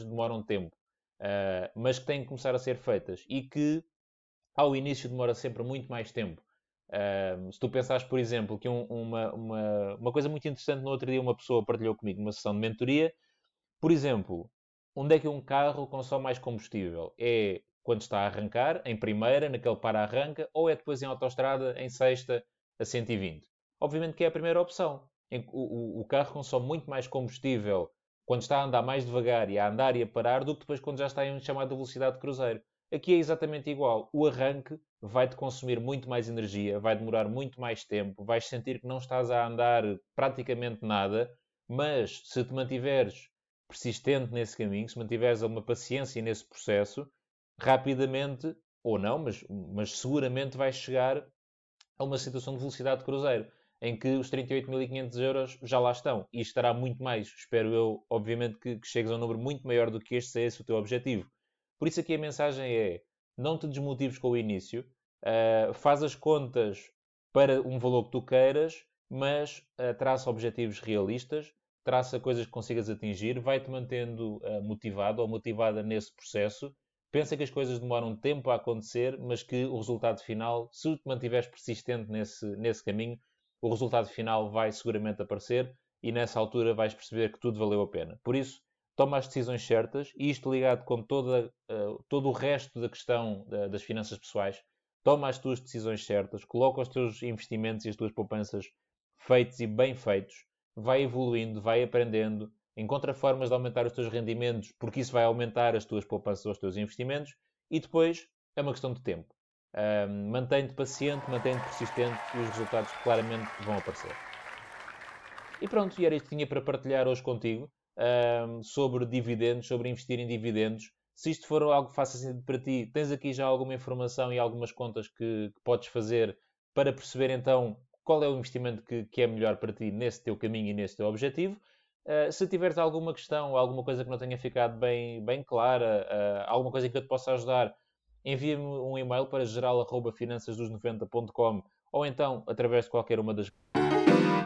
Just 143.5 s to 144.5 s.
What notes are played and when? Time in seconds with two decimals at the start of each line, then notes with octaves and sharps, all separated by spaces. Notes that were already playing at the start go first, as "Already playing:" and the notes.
143.75 D2 F#4
143.91 D#4 F#4 G#4
144.06 D#3 F3 G3 A#3 B3 D4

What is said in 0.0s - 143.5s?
demoram tempo. uh, mas que têm que começar a ser feitas e que ao início demora sempre muito mais tempo. Uh, se tu pensares, por exemplo, que um, uma, uma, uma coisa muito interessante no outro dia uma pessoa partilhou comigo numa sessão de mentoria, por exemplo, onde é que um carro consome mais combustível? É quando está a arrancar, em primeira, naquele para-arranca, ou é depois em autoestrada, em sexta, a 120? Obviamente que é a primeira opção. O, carro consome muito mais combustível quando está a andar mais devagar e a andar e a parar do que depois quando já está em chamada velocidade de cruzeiro. Aqui é exatamente igual. O arranque vai-te consumir muito mais energia, vai demorar muito mais tempo, vais sentir que não estás a andar praticamente nada, mas se te mantiveres persistente nesse caminho, se mantiveres alguma paciência nesse processo, rapidamente, ou não, mas, mas seguramente vais chegar a uma situação de velocidade de cruzeiro, em que os 38.500 euros já lá estão. E estará muito mais. Espero eu, obviamente, que, que chegues a um número muito maior do que este, se é esse o teu objetivo. Por isso aqui a mensagem é, não te desmotives com o início, uh, faz as contas para um valor que tu queiras, mas uh, traça objetivos realistas, traça coisas que consigas atingir, vai-te mantendo uh, motivado ou motivada nesse processo. Pensa que as coisas demoram tempo a acontecer, mas que o resultado final, se te mantiveres persistente nesse, nesse caminho, o resultado final vai seguramente aparecer e nessa altura vais perceber que tudo valeu a pena. Por isso, toma as decisões certas, e isto ligado com toda, uh, todo o resto da questão uh, das finanças pessoais, toma as tuas decisões certas, coloca os teus investimentos e as tuas poupanças feitos e bem feitos, vai evoluindo, vai aprendendo, encontra formas de aumentar os teus rendimentos, porque isso vai aumentar as tuas poupanças ou os teus investimentos, e depois é uma questão de tempo. Um, mantém-te paciente, mantém-te persistente e os resultados claramente vão aparecer. E pronto, e era isto que tinha para partilhar hoje contigo um, sobre dividendos, sobre investir em dividendos. Se isto for algo que faça sentido para ti, tens aqui já alguma informação e algumas contas que, que podes fazer para perceber então qual é o investimento que, que, é melhor para ti nesse teu caminho e nesse teu objetivo. Uh, se tiveres alguma questão, alguma coisa que não tenha ficado bem, bem clara, uh, alguma coisa que eu te possa ajudar, envia-me um e-mail para geral.finançasdos90.com ou então através de qualquer uma das